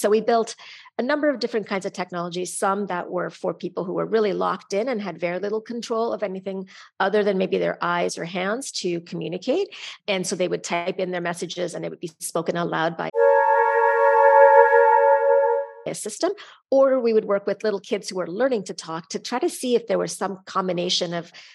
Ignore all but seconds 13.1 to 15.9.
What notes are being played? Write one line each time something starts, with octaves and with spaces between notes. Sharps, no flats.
A#4 C#5 A5